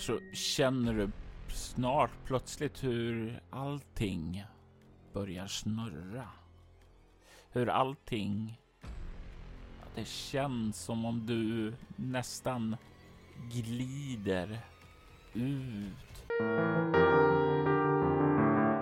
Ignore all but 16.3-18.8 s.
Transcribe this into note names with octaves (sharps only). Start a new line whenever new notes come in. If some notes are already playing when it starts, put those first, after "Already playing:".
Already playing: A#4
A2
E3
E3
F2 G4 A#4
D3
F2
D3
D3 G4 A#4
D3
F2
D3
A2
A2